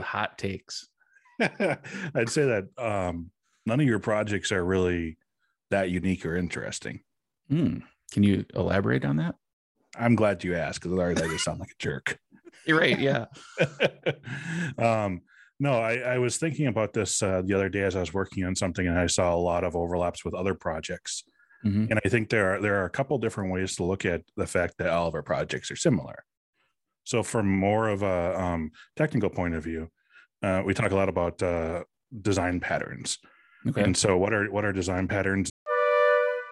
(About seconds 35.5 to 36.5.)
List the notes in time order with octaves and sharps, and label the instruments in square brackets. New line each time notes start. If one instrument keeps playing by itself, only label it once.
[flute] B4 [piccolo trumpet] D5